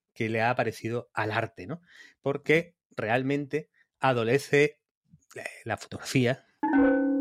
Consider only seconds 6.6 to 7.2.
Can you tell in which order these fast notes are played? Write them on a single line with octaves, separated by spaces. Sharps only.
D#4 E4 C#4 B4 C5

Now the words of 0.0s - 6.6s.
que le ha parecido al arte, ¿no? Porque realmente adolece eh, la fotografía